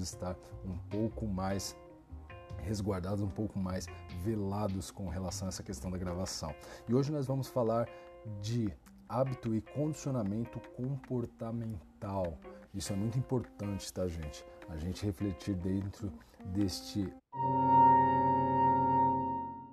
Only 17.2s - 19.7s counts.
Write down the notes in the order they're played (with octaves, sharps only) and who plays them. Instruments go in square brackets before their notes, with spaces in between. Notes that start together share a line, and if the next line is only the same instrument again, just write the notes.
[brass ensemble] F#1 C3 C#4 A#5